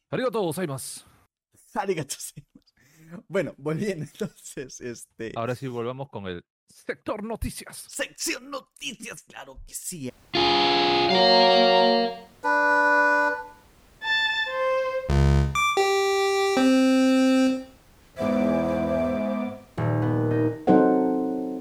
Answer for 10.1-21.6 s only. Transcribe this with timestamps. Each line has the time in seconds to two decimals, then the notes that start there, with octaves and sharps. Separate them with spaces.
10.35 F4 G#4
11.10 F#3 A#4 F5
12.44 D4 B4
14.03 A5
14.49 C5
15.09 C#2
15.55 D6
15.77 G4
16.57 C4
18.17 E2 G#2 B3 C5 E5 D6
19.77 D#1
20.02 B3
20.31 D#4
20.67 F#3 C4 D#4 A4 C5 F#5